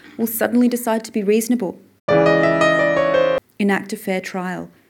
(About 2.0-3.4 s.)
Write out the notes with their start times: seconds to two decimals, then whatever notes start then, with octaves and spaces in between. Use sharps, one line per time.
2.08 C#2 C#3 E3 D5
2.26 D#5
2.43 E5
2.61 D#5
2.79 D5
2.97 C#5
3.14 C5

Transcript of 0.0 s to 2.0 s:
will suddenly decide to be reasonable,